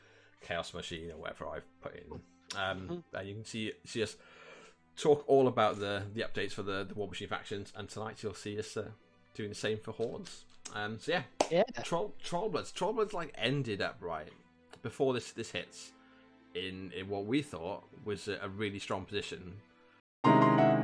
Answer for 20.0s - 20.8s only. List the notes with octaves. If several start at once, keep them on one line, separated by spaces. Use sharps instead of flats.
C3 D#3 G#3 C#4 E4 A#5 C6
A#5 C6
E5 F#5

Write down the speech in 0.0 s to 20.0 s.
Chaos Machine or whatever I've put in, um, and you can see see us talk all about the the updates for the the War Machine factions. And tonight you'll see us uh, doing the same for Hordes. Um, so yeah, Yeah. Troll Trollbloods. Trollbloods like ended up right before this this hits in in what we thought was a, a really strong position.